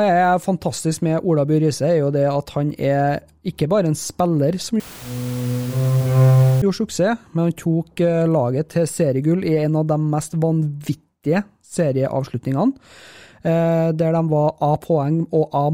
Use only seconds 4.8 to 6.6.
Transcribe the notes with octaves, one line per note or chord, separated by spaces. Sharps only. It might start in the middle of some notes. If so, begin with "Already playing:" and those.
B2
C3
C3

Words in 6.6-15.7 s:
gjorde suksess, men han tok eh, laget til seriegull i en av de mest vanvittige serieavslutningene. eh, Der de var av poeng og av